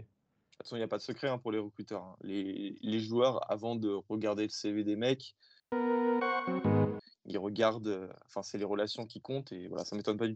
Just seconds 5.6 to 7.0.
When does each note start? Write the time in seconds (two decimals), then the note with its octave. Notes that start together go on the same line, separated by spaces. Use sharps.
5.72 B3 A#4
6.21 C5 F#5 C#6
6.47 F#3 C4
6.64 G#2 D#3 G#3 B3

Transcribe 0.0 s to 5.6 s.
De toute façon, il n'y a pas de secret hein, pour les recruteurs. Hein. Les, les, joueurs, avant de regarder le CV des mecs,